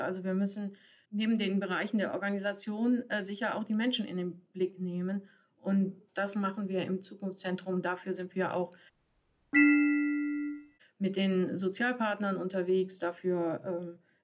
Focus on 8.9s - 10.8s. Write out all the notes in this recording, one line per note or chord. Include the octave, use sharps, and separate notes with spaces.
D4 F6 B6 C7 E7